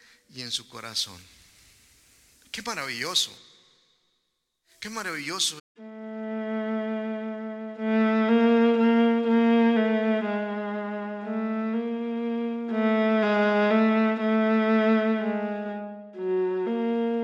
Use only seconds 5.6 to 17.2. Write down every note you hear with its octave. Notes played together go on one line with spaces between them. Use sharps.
A3
A3
A#3
A#3
A#3
A3
G#3
A3
A#3
A3
G#3
A3
A3
G#3
F#3
A#3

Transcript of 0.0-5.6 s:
y en su corazón. Qué maravilloso. Qué maravilloso